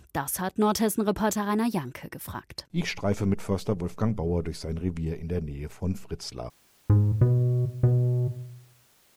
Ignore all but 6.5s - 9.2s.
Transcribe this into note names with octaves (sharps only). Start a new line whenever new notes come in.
G#2
B2
B2